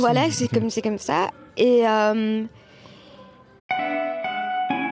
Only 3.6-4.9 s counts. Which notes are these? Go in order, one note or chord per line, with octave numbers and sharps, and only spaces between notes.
F#5
B3 D4 E5
G#3 F#5
C#4 E4 G#5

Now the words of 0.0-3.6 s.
Voilà, c'est comme, comme ça. Et, euh,